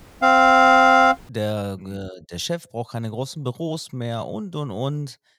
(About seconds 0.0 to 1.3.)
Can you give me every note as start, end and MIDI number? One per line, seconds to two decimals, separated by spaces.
0.22 1.11 60
0.22 1.11 77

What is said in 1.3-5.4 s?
Der, mhm. äh, der Chef braucht keine großen Büros mehr und und und.